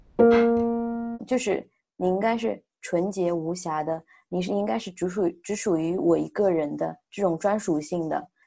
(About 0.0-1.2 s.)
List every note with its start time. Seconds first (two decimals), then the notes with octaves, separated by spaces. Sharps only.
0.19 A#3 A#4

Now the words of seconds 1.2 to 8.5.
就是你应该是纯洁无瑕的。你是应该是只属只属于我一个人的这种专属性的。